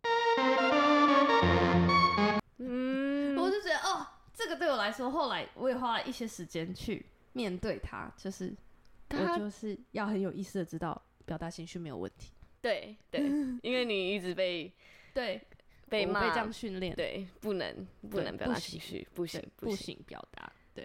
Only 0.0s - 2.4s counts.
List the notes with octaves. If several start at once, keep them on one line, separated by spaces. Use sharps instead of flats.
A#4
C4
F5
D4
C#4
A#4
F2
C#6
G#3